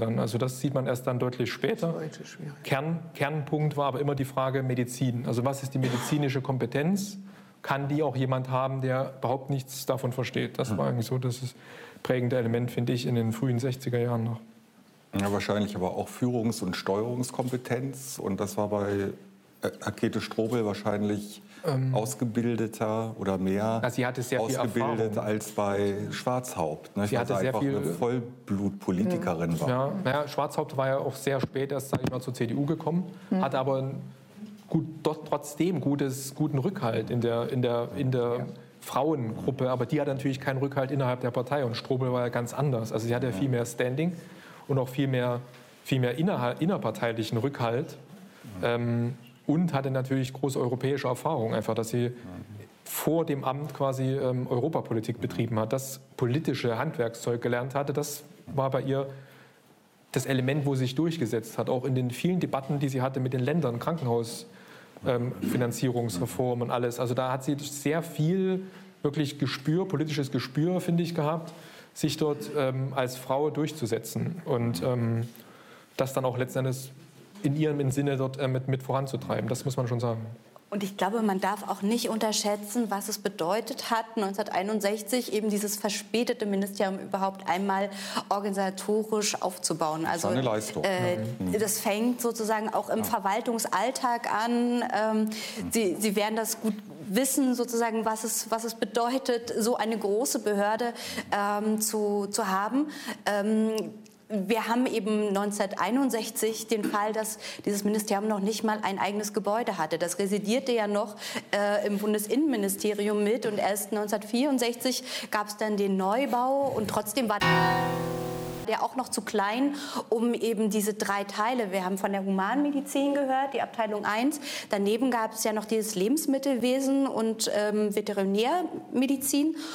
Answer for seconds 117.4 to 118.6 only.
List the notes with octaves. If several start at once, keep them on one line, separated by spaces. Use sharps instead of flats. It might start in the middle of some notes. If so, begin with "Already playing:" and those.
B2 E3 C4 F#4 F#5 A#5